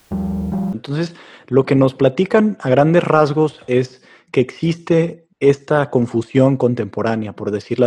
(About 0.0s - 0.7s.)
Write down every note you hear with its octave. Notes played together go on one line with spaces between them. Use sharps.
D#2 F3 G3
F3 G3